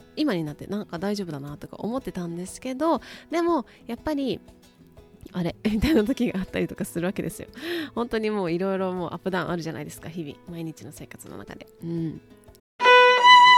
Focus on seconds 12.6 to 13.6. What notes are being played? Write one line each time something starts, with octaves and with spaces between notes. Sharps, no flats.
B4
B5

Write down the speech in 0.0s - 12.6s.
今になってなんか大丈夫だなとか思ってたんですけど、でもやっぱり、あれ？みたいな時があったりとかするわけですよ。本当にもういろいろもうアップダウンあるじゃないですか、日々。毎日の生活の中で。うん。